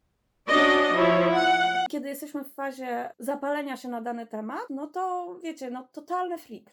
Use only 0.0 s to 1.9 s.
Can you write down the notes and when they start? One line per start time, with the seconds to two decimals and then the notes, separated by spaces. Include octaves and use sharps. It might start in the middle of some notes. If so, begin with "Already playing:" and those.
0.50 C#4 D4 F#4 D5 D#5
0.95 F3 E4 C#5
1.34 F#5